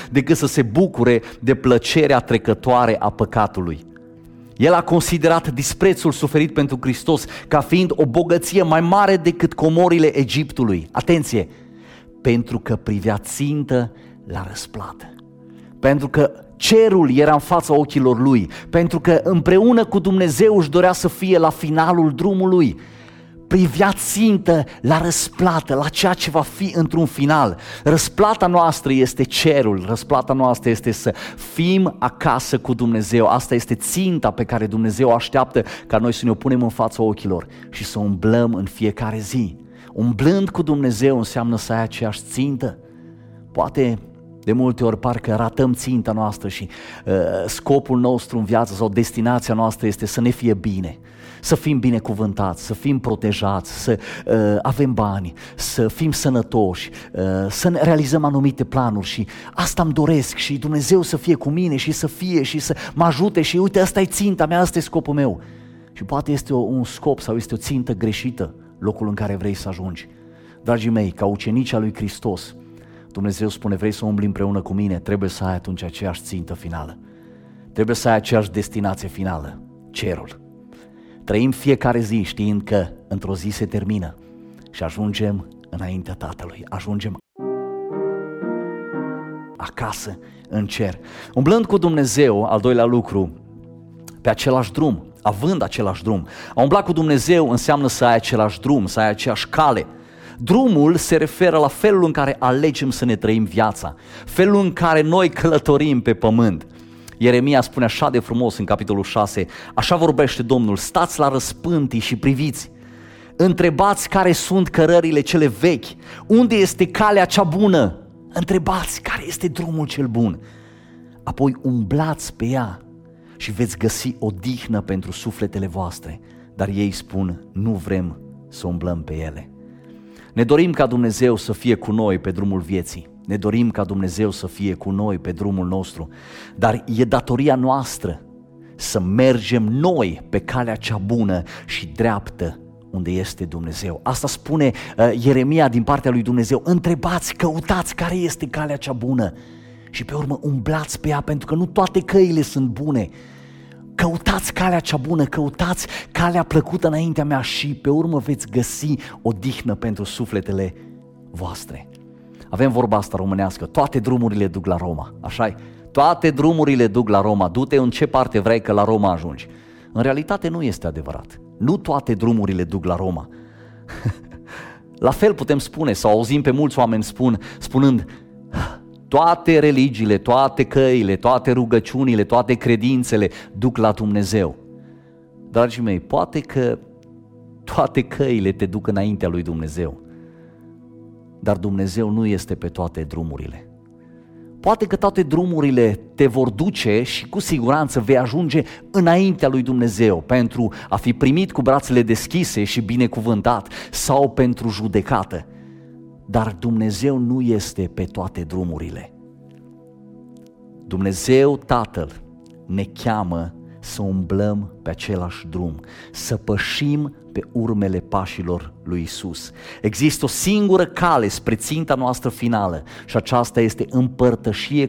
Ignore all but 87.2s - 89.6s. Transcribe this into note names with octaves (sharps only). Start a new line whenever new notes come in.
C3 G3 D#4 G4
D#3 G3 D#4 A#4
F3 A#3 D#4
D#3 C4 D#4